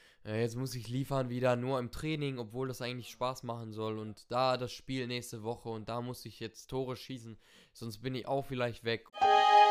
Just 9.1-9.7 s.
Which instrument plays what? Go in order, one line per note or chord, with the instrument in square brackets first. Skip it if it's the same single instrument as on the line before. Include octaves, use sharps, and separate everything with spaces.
[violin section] G#4 D#5 G#5 [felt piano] G5